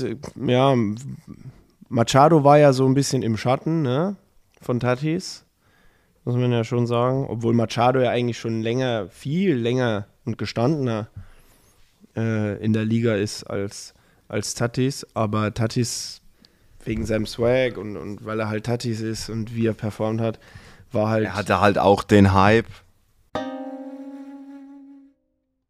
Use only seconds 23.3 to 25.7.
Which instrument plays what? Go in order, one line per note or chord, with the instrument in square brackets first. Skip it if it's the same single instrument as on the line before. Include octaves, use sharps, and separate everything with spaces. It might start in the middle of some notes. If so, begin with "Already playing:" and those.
[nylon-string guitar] C4 [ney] C#4 [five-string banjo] D#4 D5 D#5